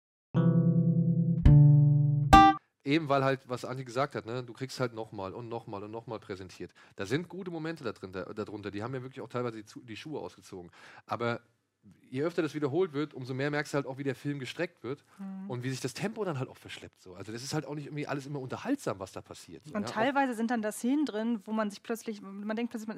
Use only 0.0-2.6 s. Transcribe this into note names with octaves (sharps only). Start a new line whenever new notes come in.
C3 E3 F3
B2 D3
D#4 G4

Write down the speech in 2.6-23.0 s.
eben weil halt, was Andi gesagt hat, ne, du kriegst halt nochmal und nochmal und nochmal präsentiert. Da sind gute Momente da drin, da, darunter. Die haben ja wirklich auch teilweise die, die Schuhe ausgezogen. Aber je öfter das wiederholt wird, umso mehr merkst du halt auch, wie der Film gestreckt wird Mhm. und wie sich das Tempo dann halt auch verschleppt. So. Also das ist halt auch nicht irgendwie alles immer unterhaltsam, was da passiert. So, Und ja. Auch- teilweise sind dann da Szenen drin, wo man sich plötzlich, man denkt plötzlich, man